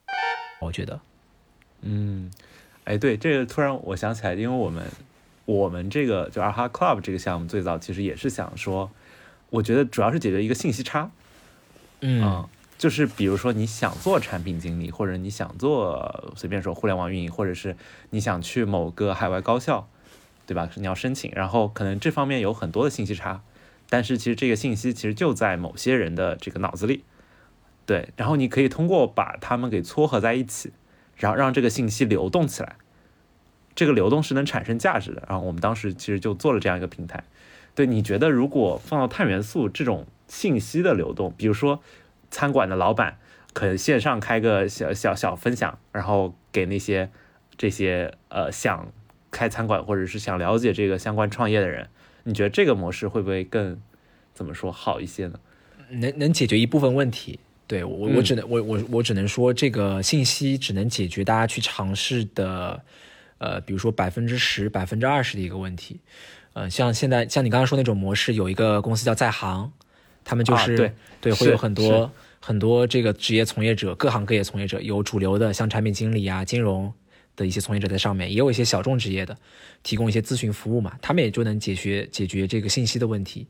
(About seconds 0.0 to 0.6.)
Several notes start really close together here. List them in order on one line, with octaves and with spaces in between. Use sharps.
G5 F#5 A5 A#4